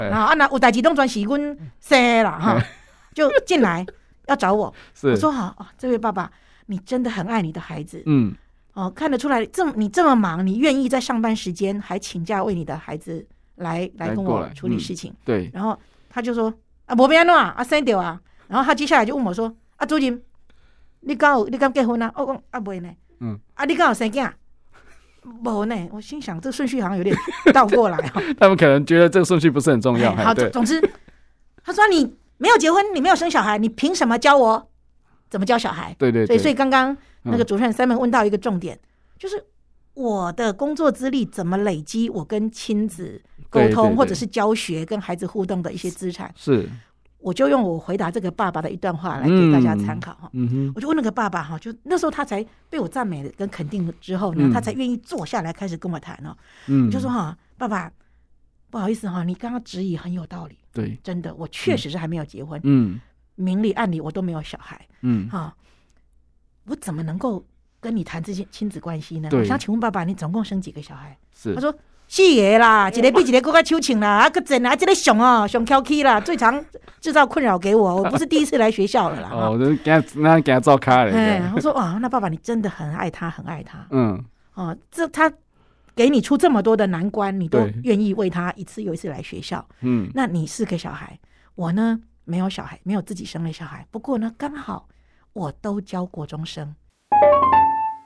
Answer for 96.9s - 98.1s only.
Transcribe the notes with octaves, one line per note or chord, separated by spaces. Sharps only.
G#5
D5
C#6
C6
A5